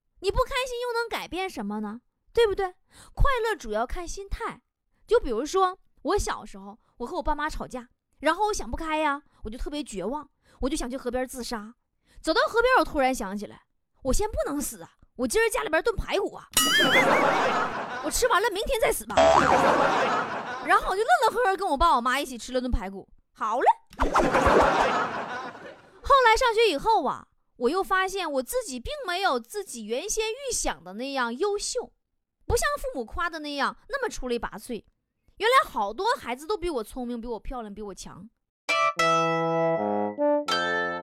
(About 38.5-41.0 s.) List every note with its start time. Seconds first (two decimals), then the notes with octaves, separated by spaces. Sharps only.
38.69 D5 E5
38.99 E3 E5
39.78 G#2
40.19 D4
40.48 F2 A4 G6